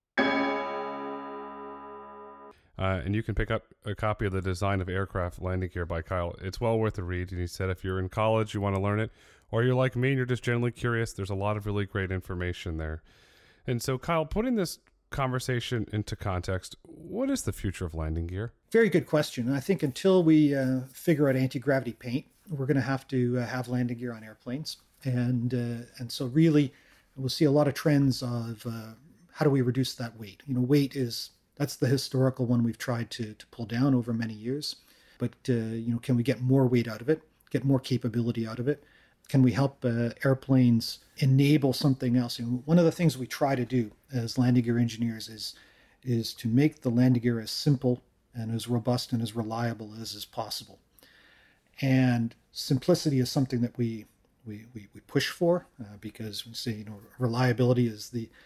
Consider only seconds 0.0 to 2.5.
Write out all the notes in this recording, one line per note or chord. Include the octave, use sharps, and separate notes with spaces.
C#2 C#4 G5 G#6 C#7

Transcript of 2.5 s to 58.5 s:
uh, and you can pick up a copy of the design of aircraft landing gear by Kyle. It's well worth a read. And he said if you're in college, you want to learn it, or you're like me and you're just generally curious, there's a lot of really great information there. And so, Kyle, putting this conversation into context, what is the future of landing gear? Very good question. I think until we uh, figure out anti gravity paint, we're going to have to uh, have landing gear on airplanes, and uh, and so really, we'll see a lot of trends of uh, how do we reduce that weight. You know, weight is that's the historical one we've tried to, to pull down over many years. But uh, you know, can we get more weight out of it? Get more capability out of it? Can we help uh, airplanes enable something else? One of the things we try to do as landing gear engineers is is to make the landing gear as simple and as robust and as reliable as is possible. And simplicity is something that we we, we, we push for uh, because we say you know reliability is the